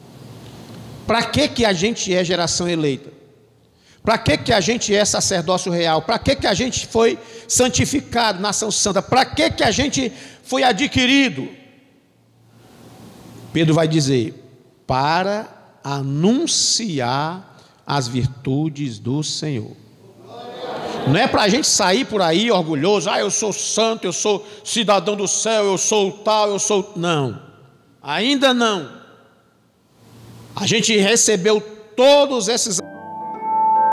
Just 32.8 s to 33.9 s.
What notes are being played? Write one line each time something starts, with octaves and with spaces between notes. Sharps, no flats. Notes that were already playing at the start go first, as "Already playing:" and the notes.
Already playing: G2 E3 G5
A3
E3
A4
G2
G3 C5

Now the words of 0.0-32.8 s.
Para que, que a gente é geração eleita? Para que, que a gente é sacerdócio real? Para que, que a gente foi santificado, nação santa? Para que, que a gente foi adquirido? Pedro vai dizer: para anunciar as virtudes do Senhor. Não é para a gente sair por aí orgulhoso, ah, eu sou santo, eu sou cidadão do céu, eu sou tal, eu sou. Não, ainda não. A gente recebeu todos esses